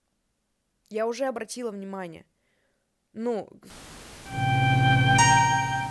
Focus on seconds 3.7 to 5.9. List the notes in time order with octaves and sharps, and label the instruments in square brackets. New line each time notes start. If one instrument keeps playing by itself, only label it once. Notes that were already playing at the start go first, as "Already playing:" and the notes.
[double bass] A1 C3 [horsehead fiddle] G5
[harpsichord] A#5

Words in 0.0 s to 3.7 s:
Я уже обратила внимание. Ну,